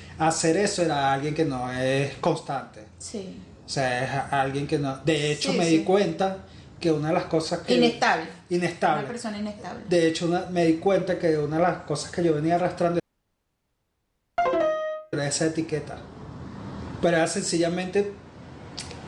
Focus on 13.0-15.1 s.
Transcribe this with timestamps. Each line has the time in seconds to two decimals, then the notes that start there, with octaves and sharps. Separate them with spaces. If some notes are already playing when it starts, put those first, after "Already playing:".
14.38 F5
14.45 C5
14.53 E4
14.60 D#5